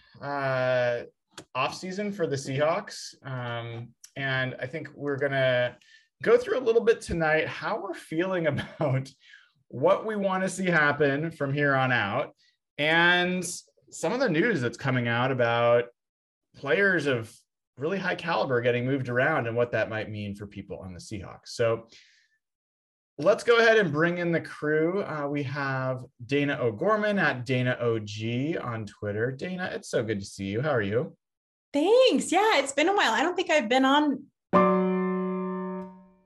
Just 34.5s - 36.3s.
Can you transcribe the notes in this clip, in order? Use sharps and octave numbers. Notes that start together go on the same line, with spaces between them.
F#3 D5 C6 D6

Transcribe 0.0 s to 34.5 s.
uh, off season for the Seahawks, um, and I think we're gonna go through a little bit tonight how we're feeling about what we want to see happen from here on out, and some of the news that's coming out about players of really high caliber getting moved around and what that might mean for people on the Seahawks. So let's go ahead and bring in the crew. Uh, we have Dana O'Gorman at Dana OG on Twitter. Dana, it's so good to see you. How are you? Thanks. Yeah, it's been a while. I don't think I've been on